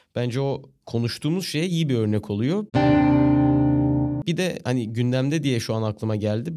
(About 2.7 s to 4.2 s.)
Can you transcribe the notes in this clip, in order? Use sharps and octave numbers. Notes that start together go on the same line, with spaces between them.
D#2 C3 D4 G5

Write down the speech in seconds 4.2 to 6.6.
Bir de hani gündemde diye şu an aklıma geldi.